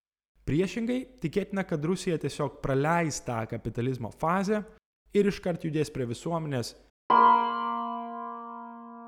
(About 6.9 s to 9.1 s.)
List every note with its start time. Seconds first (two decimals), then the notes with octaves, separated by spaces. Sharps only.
7.10 A#3 B5 C6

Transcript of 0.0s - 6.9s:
Priešingai, tikėtina, kad Rusija tiesiog praleis tą kapitalizmo fazę ir iškart judės prie visuomenės,